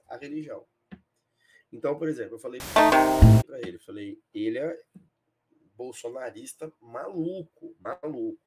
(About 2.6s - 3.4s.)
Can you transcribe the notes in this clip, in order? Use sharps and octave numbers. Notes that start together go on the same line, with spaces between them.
A3 D#4
C3 D#3
A2